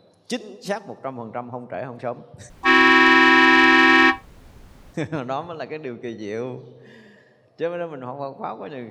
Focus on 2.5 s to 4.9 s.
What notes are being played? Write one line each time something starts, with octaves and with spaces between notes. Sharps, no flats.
C4 E4 F#4